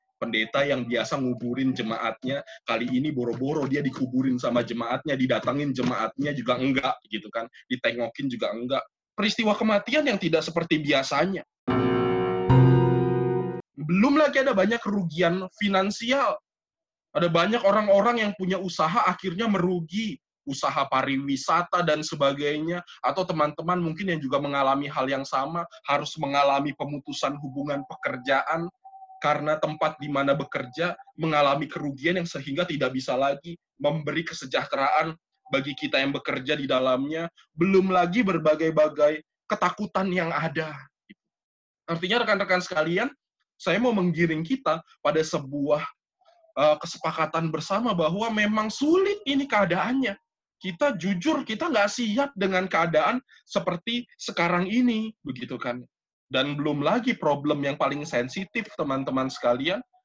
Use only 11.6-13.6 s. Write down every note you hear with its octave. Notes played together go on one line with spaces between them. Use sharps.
A#1 C3 F#3 F#4 A#4
C3 F3 B4 A#5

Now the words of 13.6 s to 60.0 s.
Belum lagi ada banyak kerugian finansial. Ada banyak orang-orang yang punya usaha akhirnya merugi. Usaha pariwisata dan sebagainya. Atau teman-teman mungkin yang juga mengalami hal yang sama harus mengalami pemutusan hubungan pekerjaan karena tempat di mana bekerja mengalami kerugian yang sehingga tidak bisa lagi memberi kesejahteraan bagi kita yang bekerja di dalamnya, belum lagi berbagai-bagai ketakutan yang ada. Artinya rekan-rekan sekalian, saya mau menggiring kita pada sebuah uh, kesepakatan bersama bahwa memang sulit ini keadaannya. Kita jujur, kita nggak siap dengan keadaan seperti sekarang ini, begitu kan? Dan belum lagi problem yang paling sensitif teman-teman sekalian,